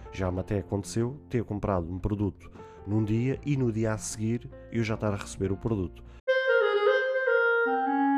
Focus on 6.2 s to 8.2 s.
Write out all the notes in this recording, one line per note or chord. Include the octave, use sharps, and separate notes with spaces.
C5
A#4
G#4
G#4
C5
C5
A#4
C4
C#4